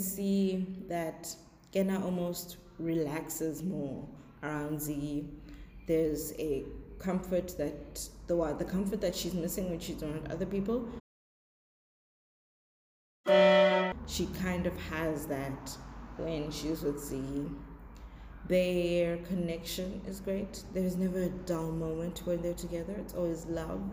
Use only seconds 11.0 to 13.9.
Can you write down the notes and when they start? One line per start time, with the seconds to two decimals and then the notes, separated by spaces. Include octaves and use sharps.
13.27 F#3 D5 E5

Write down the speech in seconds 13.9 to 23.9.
she kind of has that when she's with Z. Their connection is great. There's never a dull moment when they're together. It's always love